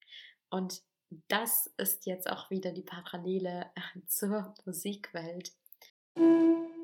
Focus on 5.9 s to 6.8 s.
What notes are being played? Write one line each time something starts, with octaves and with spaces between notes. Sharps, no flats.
E4